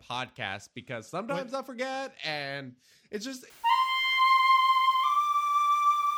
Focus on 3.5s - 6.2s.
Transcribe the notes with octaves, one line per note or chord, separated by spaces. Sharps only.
A#5
C6
D6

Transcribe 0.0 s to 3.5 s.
podcast because sometimes I forget and it's just